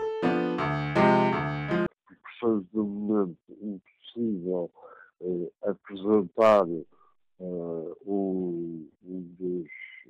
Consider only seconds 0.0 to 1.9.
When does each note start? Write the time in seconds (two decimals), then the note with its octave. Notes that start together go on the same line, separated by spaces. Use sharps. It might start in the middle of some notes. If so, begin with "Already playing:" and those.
Already playing: A4
0.22 F3 B3 D4
0.58 D2
0.95 C3 F3 G#3
1.33 D2
1.68 F3 G#3